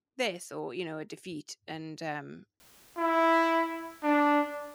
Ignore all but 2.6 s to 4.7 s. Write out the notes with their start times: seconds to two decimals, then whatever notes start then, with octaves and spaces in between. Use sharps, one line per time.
2.98 E4
4.03 D4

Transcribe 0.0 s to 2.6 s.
this or you know a defeat and um